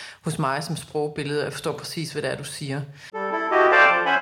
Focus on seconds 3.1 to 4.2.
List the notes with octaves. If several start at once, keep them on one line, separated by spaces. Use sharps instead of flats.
G3 A4
E4 A4
E4 F#4 G4 D#5
A4 C5 D5 F5 G5 A5
F3
C#4 C5 E5 F#5 G#5 B5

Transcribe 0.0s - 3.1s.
hos mig som sprogbillede, og jeg forstår præcis, hvad det er, du siger.